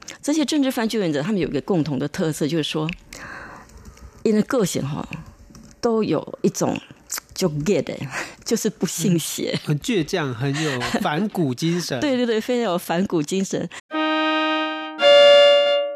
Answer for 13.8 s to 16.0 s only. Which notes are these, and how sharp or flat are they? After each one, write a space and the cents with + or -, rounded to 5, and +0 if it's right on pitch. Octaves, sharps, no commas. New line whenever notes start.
D#4 +0 G5 +0
D5 -40 F5 +10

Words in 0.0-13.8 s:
这些政治犯救援者他们有一个共同的特色，就是说，因为个性哈，都有一种。就 get 就是不信邪，嗯，很倔强，很有反骨精神。对对对，非常有反骨精神。